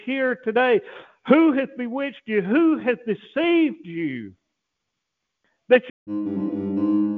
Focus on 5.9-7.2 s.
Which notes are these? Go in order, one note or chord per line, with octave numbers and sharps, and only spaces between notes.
G#2
G2
G#2
G2
G#2